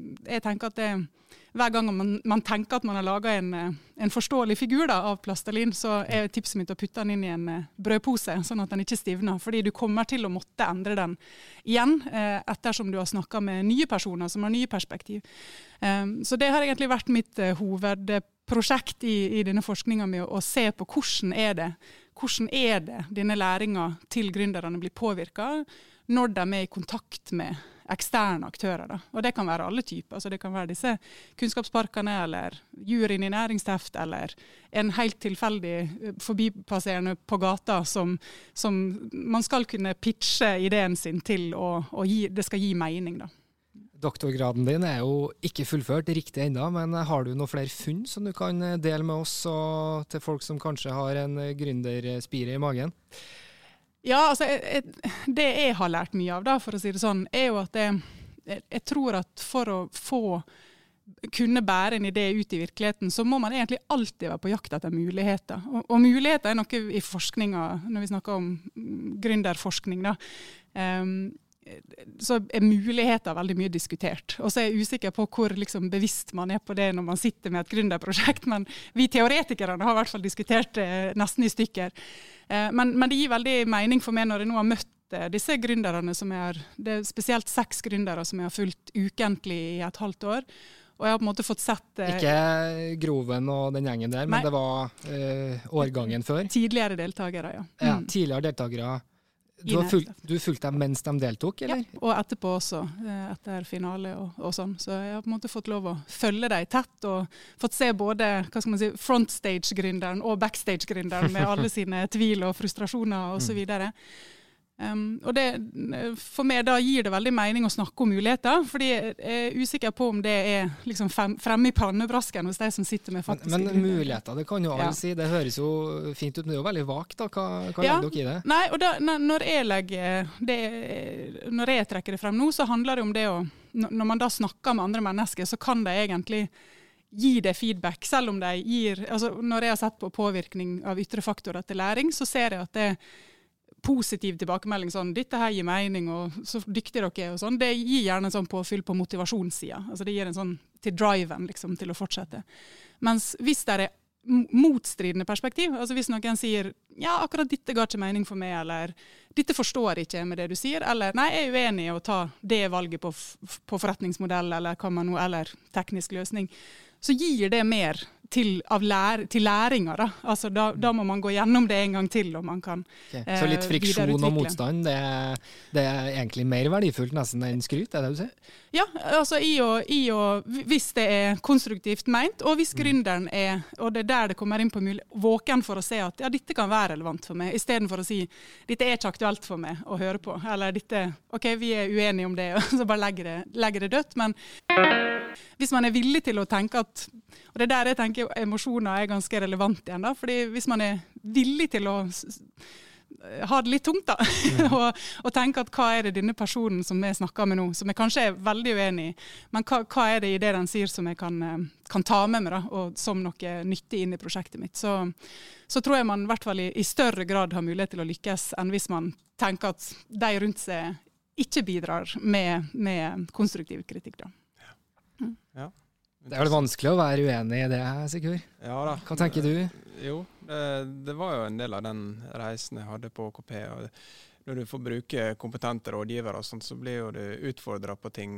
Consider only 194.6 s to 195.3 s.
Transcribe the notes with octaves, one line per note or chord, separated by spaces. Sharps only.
F4
F#3
D#4
A#3